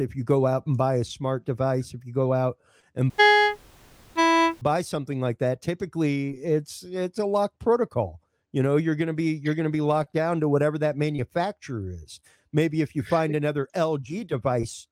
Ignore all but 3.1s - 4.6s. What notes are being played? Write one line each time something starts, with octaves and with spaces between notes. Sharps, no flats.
G#4
E4